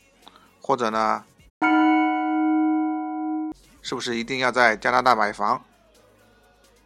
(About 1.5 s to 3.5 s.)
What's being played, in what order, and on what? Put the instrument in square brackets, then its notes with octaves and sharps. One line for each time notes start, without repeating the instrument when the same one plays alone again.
[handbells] D#4 F#5 B5 F6 C#7